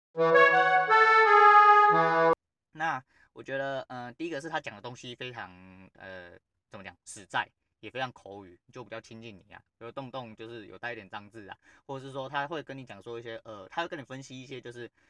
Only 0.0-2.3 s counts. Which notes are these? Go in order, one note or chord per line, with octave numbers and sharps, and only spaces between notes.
E3
C#5
F#5
A4
G#4
E3